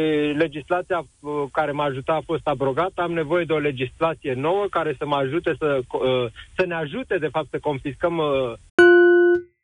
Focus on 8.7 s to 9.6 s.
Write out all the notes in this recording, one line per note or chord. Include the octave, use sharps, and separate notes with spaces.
F4 F#6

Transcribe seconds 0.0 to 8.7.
legislația uh, care m-a ajutat a fost abrogată. Am nevoie de o legislație nouă care să mă ajute să, uh, să ne ajute, de fapt, să confiscăm uh,